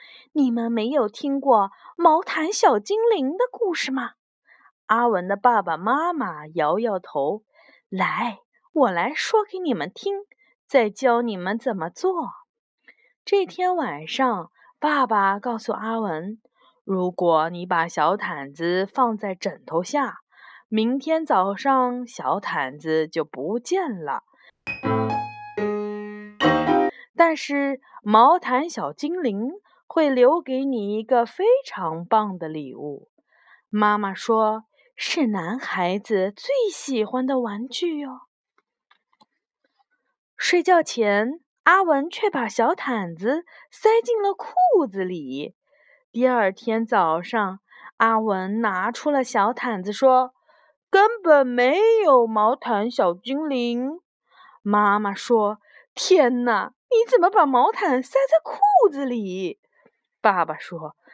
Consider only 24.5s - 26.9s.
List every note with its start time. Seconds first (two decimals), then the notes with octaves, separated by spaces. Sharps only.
24.67 D#7
24.83 A2 C4
25.10 G#5
25.57 G#3
26.40 D#2 D#4 C5 C#6 A#6 F#7
26.66 C4 D#4 F4 G4 G5 B5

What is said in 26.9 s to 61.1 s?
但是毛毯小精灵会留给你一个非常棒的礼物。”妈妈说：“是男孩子最喜欢的玩具哟。”睡觉前，阿文却把小毯子塞进了裤子里。第二天早上，阿文拿出了小毯子，说：“根本没有毛毯小精灵。”妈妈说：“天哪，你怎么把毛毯塞在裤子里？”爸爸说